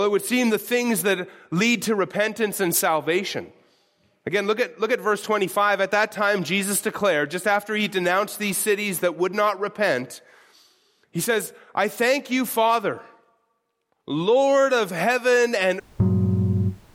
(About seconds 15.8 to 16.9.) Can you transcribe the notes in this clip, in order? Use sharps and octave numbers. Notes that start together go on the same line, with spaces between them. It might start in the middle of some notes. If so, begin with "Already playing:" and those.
G2 A#2 F#3 G#3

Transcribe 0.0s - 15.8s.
it would seem the things that lead to repentance and salvation. Again, look at, look at verse 25. At that time, Jesus declared, just after he denounced these cities that would not repent, he says, I thank you, Father, Lord of heaven and